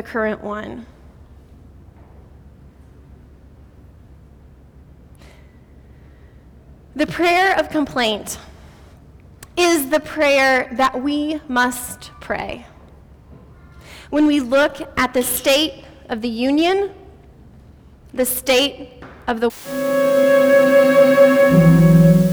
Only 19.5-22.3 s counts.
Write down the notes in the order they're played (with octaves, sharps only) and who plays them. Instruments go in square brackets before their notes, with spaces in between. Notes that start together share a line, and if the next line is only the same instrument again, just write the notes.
[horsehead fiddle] C4 C#5
[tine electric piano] G1 E3 F#3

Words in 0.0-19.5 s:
current one. The prayer of complaint is the prayer that we must pray. When we look at the state of the union, the state of the